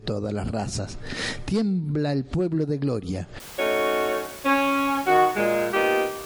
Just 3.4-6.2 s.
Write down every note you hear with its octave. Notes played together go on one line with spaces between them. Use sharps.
A3 C#4 D#4 F#4 C#5
C#4
D#3 F#4
A#2 G#3
A#3 B3 D#4 F4 G4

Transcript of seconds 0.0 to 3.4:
todas las razas. Tiembla el pueblo de gloria.